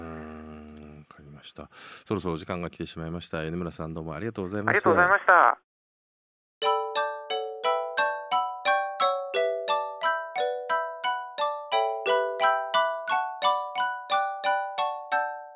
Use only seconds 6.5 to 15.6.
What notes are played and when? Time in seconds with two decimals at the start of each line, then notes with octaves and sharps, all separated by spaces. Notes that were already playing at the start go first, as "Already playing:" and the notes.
6.62 A4 D5 G5 B5 E6
6.95 D5 A5 D6 G6
7.30 A4 C#5 F#5
7.64 B4 E5 G5 B5 E6
7.97 D5 A5 C#6 G6
8.32 F#5 B5 E6
8.65 D5 G5 C#6 G6
9.00 C#5 F#5 C#6 E6
9.34 G4 B4 E5
9.68 D5 A5 D6
10.01 E5 B5 E6 G6
10.36 B4 D5 F#5
10.70 E5 B5 E6 G6
11.04 F#5 B5 F#6
11.38 D5 A5 D6
11.72 A4 C#5 E5 G5 B5
12.06 G4 B4 E5 B5 F#6
12.40 E5 G5 B5 E6 G6
12.74 E5 B5 D6 F#6
13.08 F#5 A5 C#6 F#6
13.42 D5 F#5 B5 D6
13.75 F#5 B5 F#6
14.10 D5 G5 D6 F#6
14.44 D5 G5 B5 F#6
14.78 D5 F#5 A5 C#6
15.12 D5 F#5 A5 E6 G6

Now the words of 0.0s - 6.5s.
うんわかりました。そろそろ時間が来てしまいました。米村さんどうもありがとうございますありがとうございました